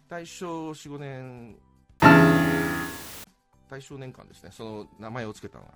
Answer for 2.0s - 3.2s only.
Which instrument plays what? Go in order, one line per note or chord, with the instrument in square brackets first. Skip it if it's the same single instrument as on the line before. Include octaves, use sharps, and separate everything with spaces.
[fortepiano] E2 G2 C#3 A5 F6